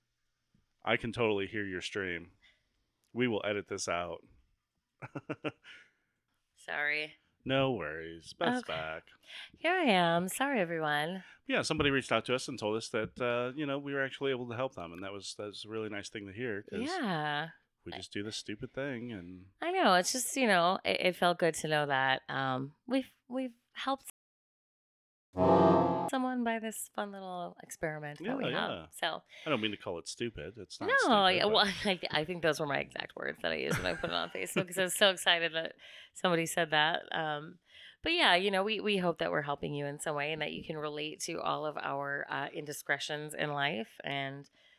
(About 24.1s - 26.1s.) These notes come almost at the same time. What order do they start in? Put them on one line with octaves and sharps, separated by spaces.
F#2 C3 E3 F3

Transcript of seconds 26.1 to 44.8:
someone by this fun little experiment that Yeah, we have. So I don't mean to call it stupid. It's not. no, stupid, yeah, well, I, I think those were my exact words that I used when I put it on Facebook because I was so excited that somebody said that. Um, but yeah, you know, we we hope that we're helping you in some way and that you can relate to all of our uh, indiscretions in life and.